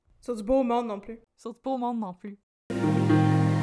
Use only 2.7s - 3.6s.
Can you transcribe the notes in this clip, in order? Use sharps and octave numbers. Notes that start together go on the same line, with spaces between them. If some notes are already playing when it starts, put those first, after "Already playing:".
Already playing: A2 G3 C4 F4 A#4
D#3
D#3